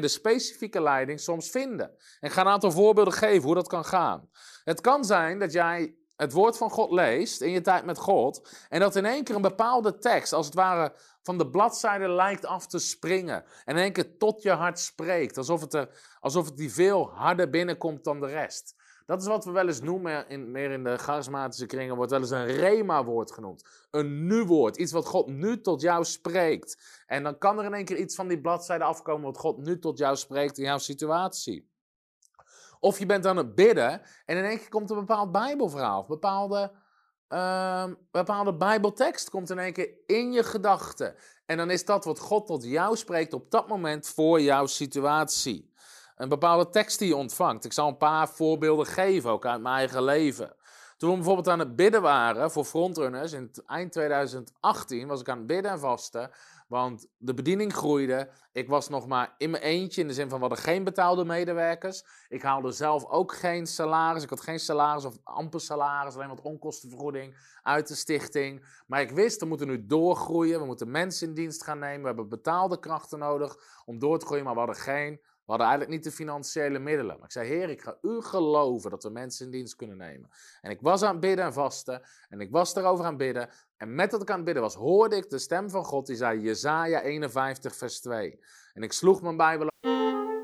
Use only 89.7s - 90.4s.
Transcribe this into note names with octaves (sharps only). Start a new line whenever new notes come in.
C4 A#4
A4
G#4
A4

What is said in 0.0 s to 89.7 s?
de specifieke leiding soms vinden. En ik ga een aantal voorbeelden geven hoe dat kan gaan. Het kan zijn dat jij het woord van God leest in je tijd met God. En dat in één keer een bepaalde tekst, als het ware van de bladzijde lijkt af te springen. En in één keer tot je hart spreekt. Alsof het, er, alsof het die veel harder binnenkomt dan de rest. Dat is wat we wel eens noemen, in, meer in de charismatische kringen, wordt wel eens een rema-woord genoemd. Een nu-woord, iets wat God nu tot jou spreekt. En dan kan er in één keer iets van die bladzijde afkomen wat God nu tot jou spreekt in jouw situatie. Of je bent aan het bidden en in één keer komt een bepaald Bijbelverhaal, of bepaalde, uh, bepaalde Bijbeltekst komt in één keer in je gedachten. En dan is dat wat God tot jou spreekt op dat moment voor jouw situatie een bepaalde tekst die je ontvangt. Ik zal een paar voorbeelden geven, ook uit mijn eigen leven. Toen we bijvoorbeeld aan het bidden waren voor frontrunners in eind 2018, was ik aan het bidden en vasten. Want de bediening groeide. Ik was nog maar in mijn eentje, in de zin van we hadden geen betaalde medewerkers. Ik haalde zelf ook geen salaris. Ik had geen salaris of amper salaris, alleen wat onkostenvergoeding uit de stichting. Maar ik wist, we moeten nu doorgroeien. We moeten mensen in dienst gaan nemen. We hebben betaalde krachten nodig om door te groeien, maar we hadden geen hadden eigenlijk niet de financiële middelen. Maar ik zei, Heer, ik ga u geloven dat we mensen in dienst kunnen nemen. En ik was aan het bidden en vasten. En ik was erover aan het bidden. En met dat ik aan het bidden was, hoorde ik de stem van God. Die zei, Jezaja 51 vers 2. En ik sloeg mijn Bijbel